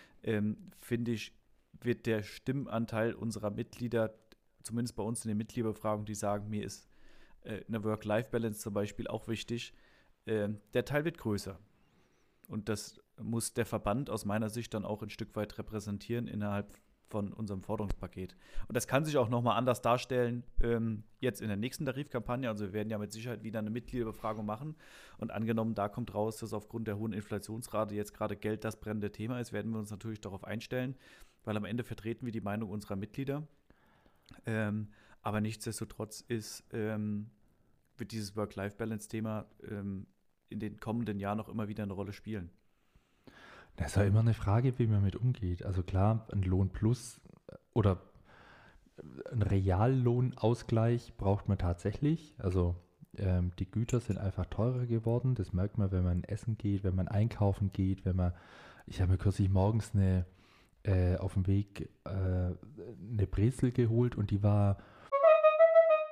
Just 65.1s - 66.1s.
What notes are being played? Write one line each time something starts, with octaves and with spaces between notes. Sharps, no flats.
C#5
E5
D#5
D#5
E5
E5
D#5